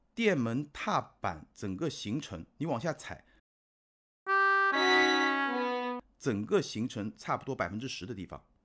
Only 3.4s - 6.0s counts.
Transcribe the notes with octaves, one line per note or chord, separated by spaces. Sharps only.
G4
C#4 D#4 F#4 B6
B3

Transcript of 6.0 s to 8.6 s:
整个行程差不多百分之十的地方。